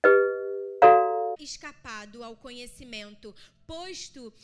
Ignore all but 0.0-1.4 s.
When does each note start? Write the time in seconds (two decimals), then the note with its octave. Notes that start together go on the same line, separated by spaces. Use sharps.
0.04 G4 B4 D#5
0.82 F#4 A4 D5 F5 A#5